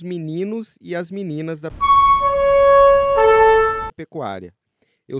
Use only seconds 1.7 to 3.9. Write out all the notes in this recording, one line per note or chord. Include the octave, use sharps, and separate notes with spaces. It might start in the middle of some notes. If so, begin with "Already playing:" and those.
C#6
C#5
A4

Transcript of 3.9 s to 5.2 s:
pecuária. Eu